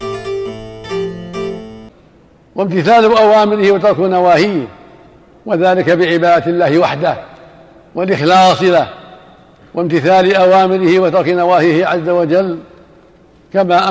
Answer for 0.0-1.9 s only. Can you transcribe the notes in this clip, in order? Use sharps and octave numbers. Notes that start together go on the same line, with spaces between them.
A2 G4
F4
G4
A2
A4
F3 G4
A2 G4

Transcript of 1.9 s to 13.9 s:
وامتثال أوامره وترك نواهيه. وذلك بعبادة الله وحده والإخلاص له وامتثال أوامره وترك نواهيه عز وجل كما